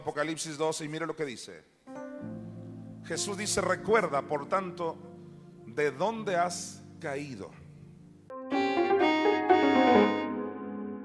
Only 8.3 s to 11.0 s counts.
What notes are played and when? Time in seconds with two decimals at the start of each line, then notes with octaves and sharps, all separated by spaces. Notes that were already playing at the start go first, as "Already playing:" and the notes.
Already playing: C4
8.51 C#4 G4
8.77 F4
8.90 G4
9.00 D#4 F#4
9.25 G#4
9.50 D#4 F#4
9.63 C#4
9.75 C4
9.87 B3
9.95 G#3